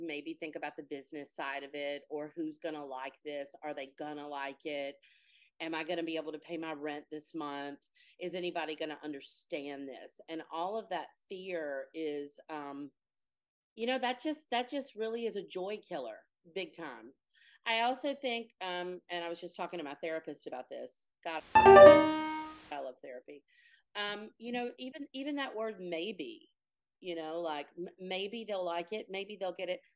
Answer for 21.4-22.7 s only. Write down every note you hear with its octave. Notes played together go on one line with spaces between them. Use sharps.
A5
G4
D5
D#4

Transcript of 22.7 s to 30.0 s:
i love therapy um you know even even that word maybe you know like m- maybe they'll like it maybe they'll get it